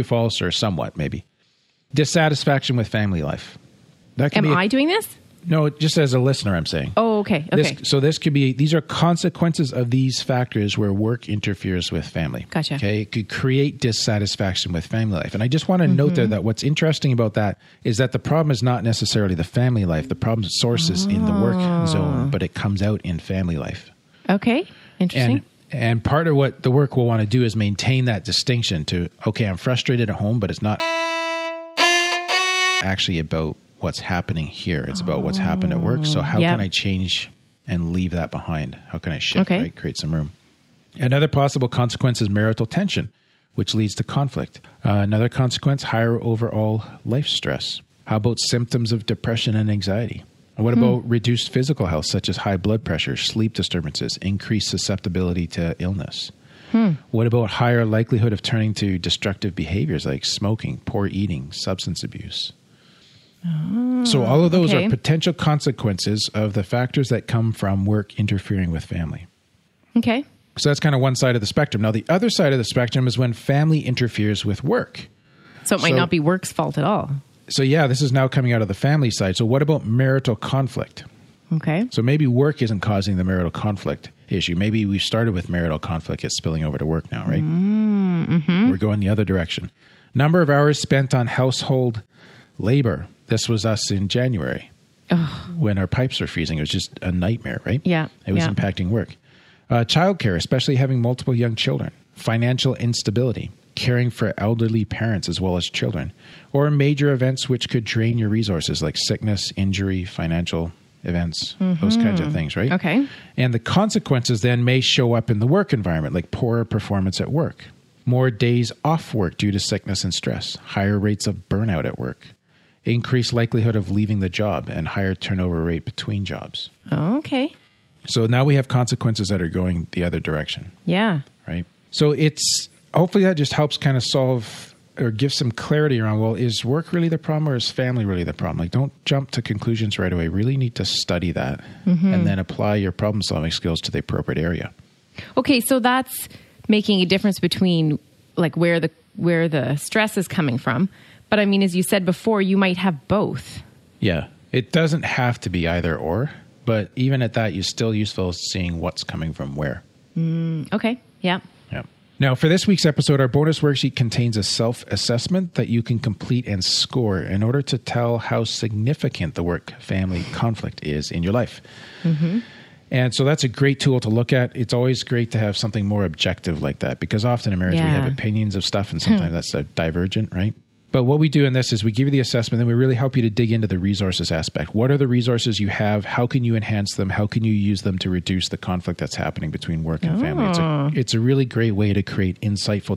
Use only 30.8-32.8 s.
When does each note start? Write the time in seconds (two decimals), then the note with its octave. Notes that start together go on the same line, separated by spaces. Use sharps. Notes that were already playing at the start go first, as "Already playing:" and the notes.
Already playing: E4
31.77 F4
32.29 F#4